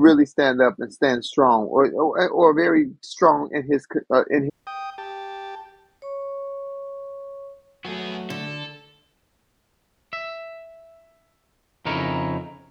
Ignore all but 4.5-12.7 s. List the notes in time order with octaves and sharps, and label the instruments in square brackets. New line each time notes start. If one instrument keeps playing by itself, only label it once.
[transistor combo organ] G5 D#6
G4 A5
[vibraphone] C#5 C#6
[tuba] F#3 [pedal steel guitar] A3 F#4 [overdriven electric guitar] B3 G#4
[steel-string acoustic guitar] D3 [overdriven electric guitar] A4
[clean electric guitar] E5
F2 C#3 D#4 E4 A#4 C#5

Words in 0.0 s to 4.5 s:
really stand up and stand strong or or, or very strong in his uh, in